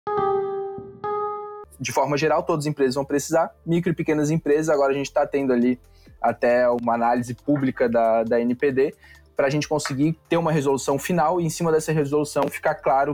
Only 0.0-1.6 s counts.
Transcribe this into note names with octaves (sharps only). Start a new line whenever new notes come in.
G#4
G4
G#4